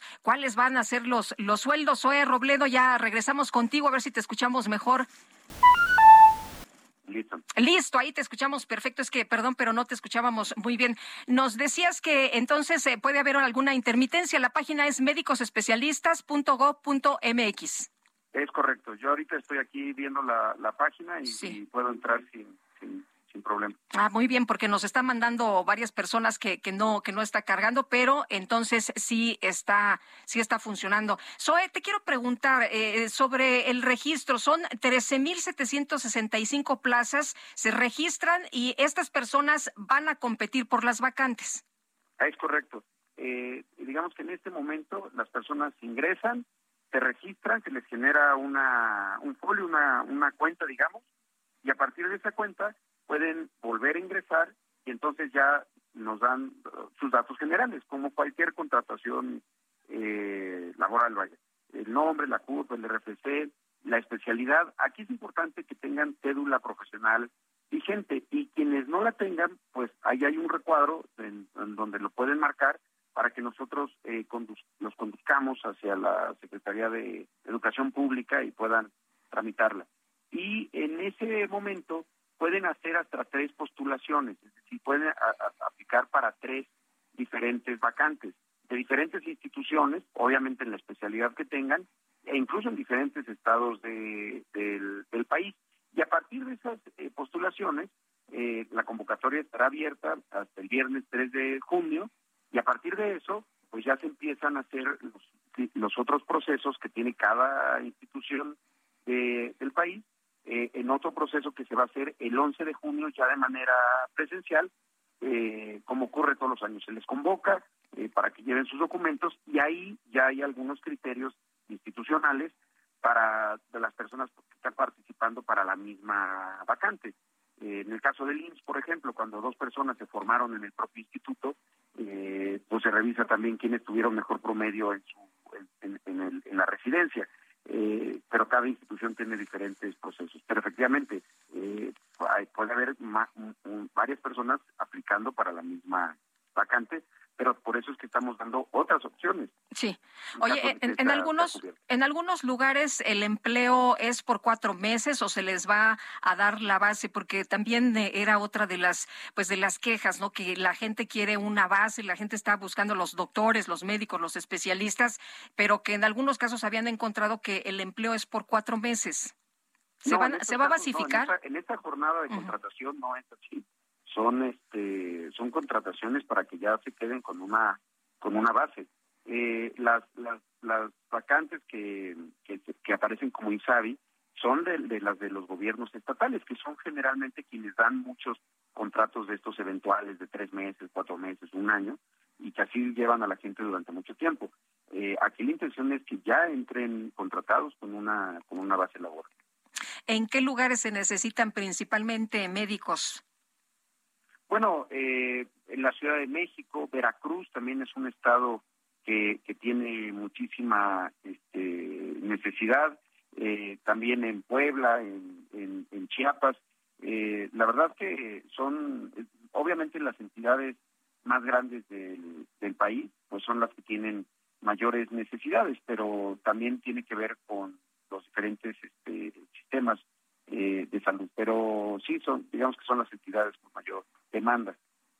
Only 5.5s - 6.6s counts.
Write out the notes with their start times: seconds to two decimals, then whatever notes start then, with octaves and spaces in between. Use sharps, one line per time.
5.63 B5
5.75 F6
5.86 F#6
5.98 A5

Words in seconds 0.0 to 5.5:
¿cuáles van a ser los, los sueldos? Zoe Robledo, ya regresamos contigo a ver si te escuchamos mejor.